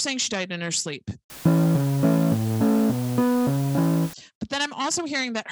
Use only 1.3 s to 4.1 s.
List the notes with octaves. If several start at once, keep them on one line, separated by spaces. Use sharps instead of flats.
E3 C#4
C#3
E3 A3 C#4
A2
A3 C#4
B2
B3
C#3
E3 C#4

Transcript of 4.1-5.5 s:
but then I'm also hearing that